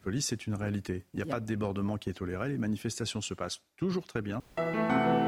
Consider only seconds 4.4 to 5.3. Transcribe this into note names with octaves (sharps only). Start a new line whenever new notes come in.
E3 E5
A3
C3 F#5
E3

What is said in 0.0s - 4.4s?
police, c'est une réalité. Il n'y a pas de débordement qui est toléré. Les manifestations se passent toujours très bien.